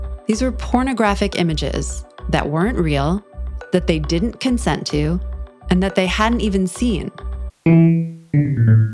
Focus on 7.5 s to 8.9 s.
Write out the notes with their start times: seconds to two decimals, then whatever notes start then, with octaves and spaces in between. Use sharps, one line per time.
7.66 E3
8.34 D3
8.45 C3
8.57 A#2
8.67 A2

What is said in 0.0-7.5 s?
These were pornographic images that weren't real, that they didn't consent to, and that they hadn't even seen.